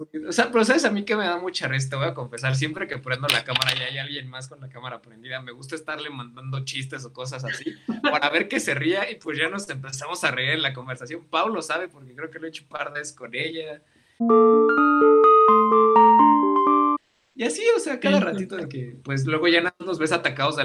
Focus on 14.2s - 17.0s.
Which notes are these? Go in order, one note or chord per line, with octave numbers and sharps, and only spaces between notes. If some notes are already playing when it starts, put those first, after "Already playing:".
Already playing: A#3
A4 D6
D4
F6
D4 D#6
A4
A4 D#6
A3 C6
A4 D6
A3 A#5
D4 C6
G4
C6
D4 D6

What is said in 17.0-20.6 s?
Y así, o sea, cada ratito de que, pues luego ya nos ves atacados de